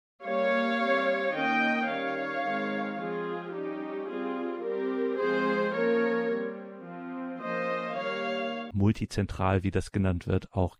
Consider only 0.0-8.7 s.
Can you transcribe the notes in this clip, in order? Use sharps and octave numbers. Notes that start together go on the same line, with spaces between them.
G3 A#3 C#4 C#5 F5
G3 C4
D#3 A#3 C#4 D#5 G5
D#3 G3 C#4 C#5 F5
D#3 G#3 C4
F3 G#3 C4 F4 G#4
G3 C#4 D#4 G4
G3 C4 F4 G#4
G3 C4 G4 A#4
F3 G#3 C4 G#4 C5
F3 A#3 C#4 A#4 C#5
G3 C4
F3 C4
F3 A#3 C#4 C5 D#5
D#3 G3 A#3 C#5 F5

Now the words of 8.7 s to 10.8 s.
multizentral, wie das genannt wird, auch